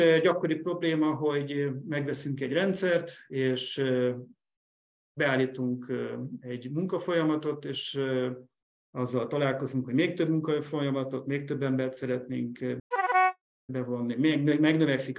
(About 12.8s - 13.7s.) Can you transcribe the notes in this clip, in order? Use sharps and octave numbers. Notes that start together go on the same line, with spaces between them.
B4
G4
F#4
B4
F#4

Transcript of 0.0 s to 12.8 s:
e, gyakori probléma, hogy megveszünk egy rendszert, és e, beállítunk egy munkafolyamatot, és azzal találkozunk, hogy még több munkafolyamatot, még több embert szeretnénk